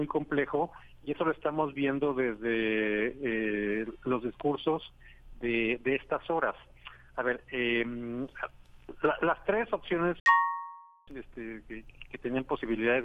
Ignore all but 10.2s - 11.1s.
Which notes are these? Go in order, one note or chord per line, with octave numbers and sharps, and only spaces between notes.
A#5 C#6 A#6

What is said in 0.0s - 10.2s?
complejo y eso lo estamos viendo desde eh, los discursos de, de estas horas a ver, eh, las tres opciones